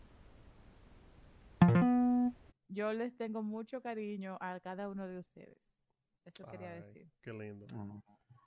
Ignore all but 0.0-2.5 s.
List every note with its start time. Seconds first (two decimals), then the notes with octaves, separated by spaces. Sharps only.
1.62 F3
1.68 A#2
1.75 F3
1.82 B3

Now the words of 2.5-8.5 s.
yo les tengo mucho cariño a cada uno de ustedes. Eso quería decir. Qué lindo. Mm.